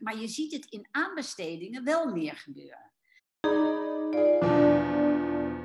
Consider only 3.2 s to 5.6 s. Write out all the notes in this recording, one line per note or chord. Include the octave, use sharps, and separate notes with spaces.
D#4 G#4 D5 B5
F4 G#4 D5
E2 B2 F3 D4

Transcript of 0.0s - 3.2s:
Maar je ziet het in aanbestedingen wel meer gebeuren.